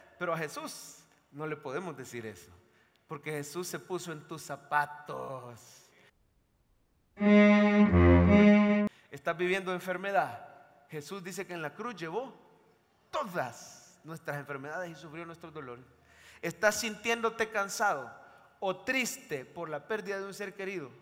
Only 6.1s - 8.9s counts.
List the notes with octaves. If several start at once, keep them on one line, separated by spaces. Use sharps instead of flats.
G#3
F2
G#3